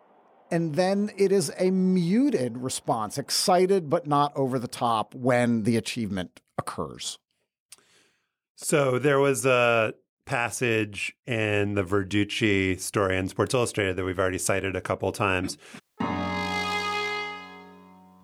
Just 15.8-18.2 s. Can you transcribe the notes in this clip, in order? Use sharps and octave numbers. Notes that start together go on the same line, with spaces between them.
F#2 D4 G#4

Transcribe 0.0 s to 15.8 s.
and then it is a muted response, excited but not over the top when the achievement occurs. So there was a passage in the Verducci story in Sports Illustrated that we've already cited a couple times.